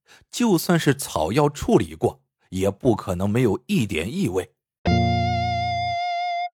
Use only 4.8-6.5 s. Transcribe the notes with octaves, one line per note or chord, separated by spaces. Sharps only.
F2 A#2 F5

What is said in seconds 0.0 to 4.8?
就算是草药处理过，也不可能没有一点异味。